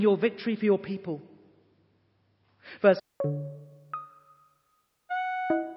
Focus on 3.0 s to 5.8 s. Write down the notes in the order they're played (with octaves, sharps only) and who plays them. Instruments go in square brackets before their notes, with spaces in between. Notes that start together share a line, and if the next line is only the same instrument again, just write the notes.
[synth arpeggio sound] D3 C#5
D#6
[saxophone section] F#5
[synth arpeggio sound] E4 D#5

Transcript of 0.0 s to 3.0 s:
your victory for your people. Verse